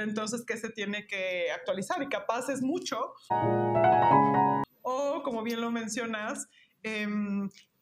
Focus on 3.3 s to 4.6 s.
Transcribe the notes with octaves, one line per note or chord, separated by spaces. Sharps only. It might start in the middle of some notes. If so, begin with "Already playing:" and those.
Already playing: A#2 G#3 D#5 F#5 G#5 A#5
A#2 G#3
E5
F#5
G#5
A#5
C#3 G#3 G#5 B5
F#5 A#5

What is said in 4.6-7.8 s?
o como bien lo mencionas, em,